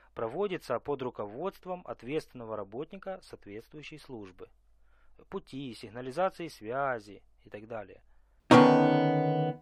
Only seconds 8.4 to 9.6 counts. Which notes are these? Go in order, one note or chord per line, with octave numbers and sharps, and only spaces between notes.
D3 D#3 B3 C#4 D#4